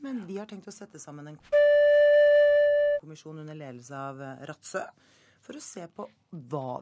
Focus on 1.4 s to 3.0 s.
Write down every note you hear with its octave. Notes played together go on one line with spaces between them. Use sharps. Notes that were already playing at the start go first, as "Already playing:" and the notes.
D5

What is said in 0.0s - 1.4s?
Men vi har tenkt å sette sammen en